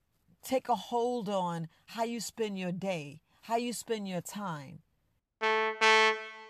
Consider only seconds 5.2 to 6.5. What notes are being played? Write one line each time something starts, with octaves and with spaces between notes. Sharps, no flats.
A3
A3